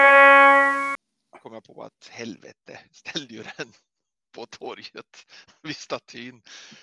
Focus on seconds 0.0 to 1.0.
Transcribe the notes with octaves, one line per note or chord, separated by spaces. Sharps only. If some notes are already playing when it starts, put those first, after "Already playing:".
Already playing: C#4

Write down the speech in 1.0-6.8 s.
kom jag på att helvete, ställde ju den på torget vid statyn.